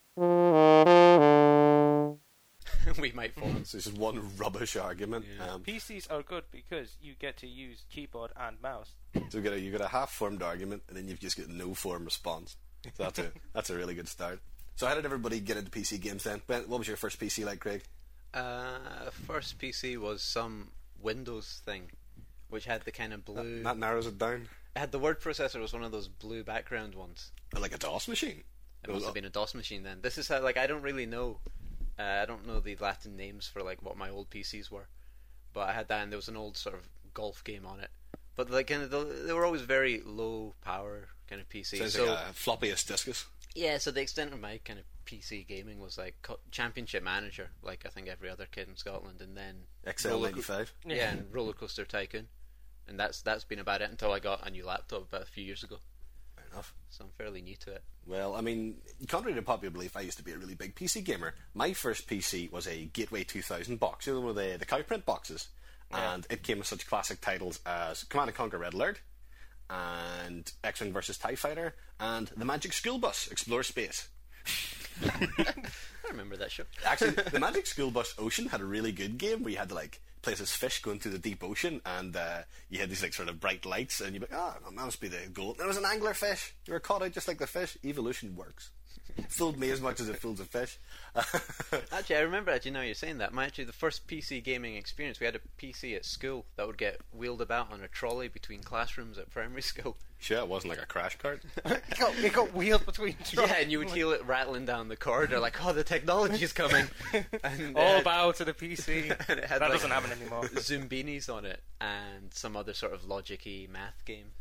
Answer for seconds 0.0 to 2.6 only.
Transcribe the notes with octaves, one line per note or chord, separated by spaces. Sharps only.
F3
D#3
F3
D3